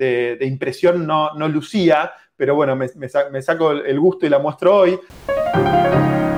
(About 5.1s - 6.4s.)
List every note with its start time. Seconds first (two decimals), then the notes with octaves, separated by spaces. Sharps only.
5.29 C#5
5.37 D#5
5.46 F5
5.54 C#2 C#3 F3 G4 G5
5.66 G5
5.73 F4 F5
5.84 C#5
5.92 C#2 C#3 F3 D#4 D#5